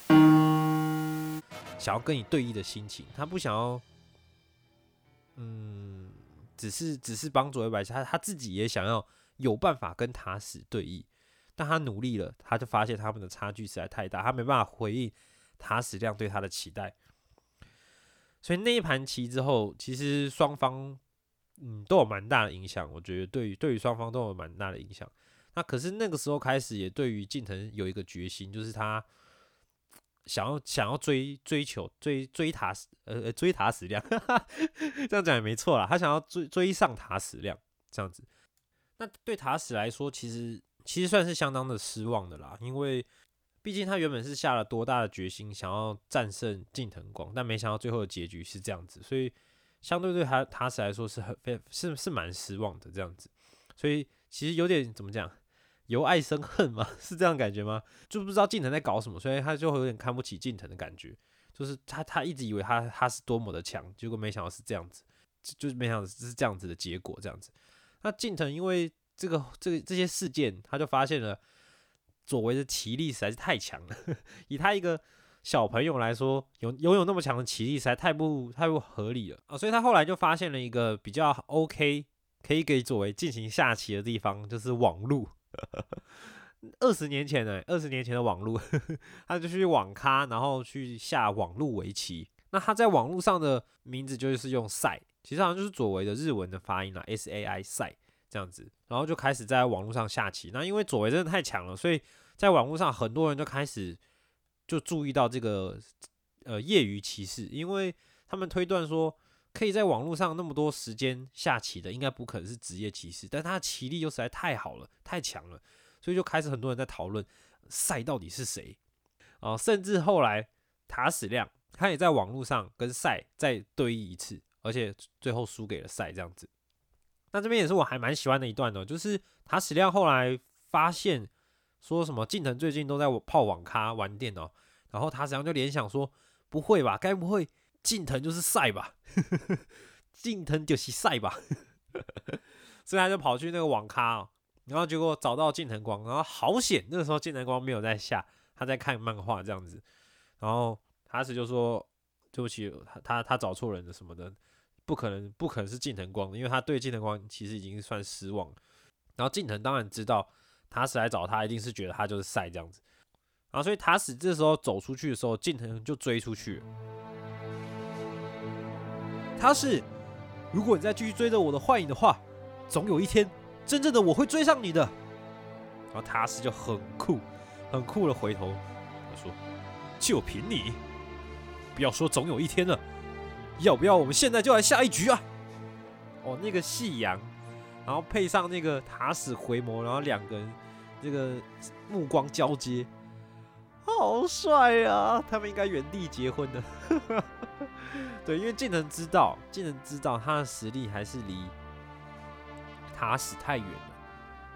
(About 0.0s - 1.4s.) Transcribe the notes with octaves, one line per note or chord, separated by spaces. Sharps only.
D#3